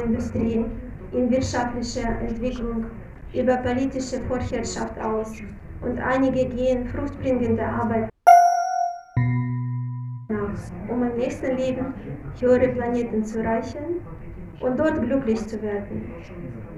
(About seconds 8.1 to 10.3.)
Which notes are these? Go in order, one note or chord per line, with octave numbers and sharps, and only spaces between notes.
F5 F#5
B2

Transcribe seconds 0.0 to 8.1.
Industrie, in wirtschaftlicher Entwicklung, über politische Vorherrschaft aus und einige gehen fruchtbringender Arbeit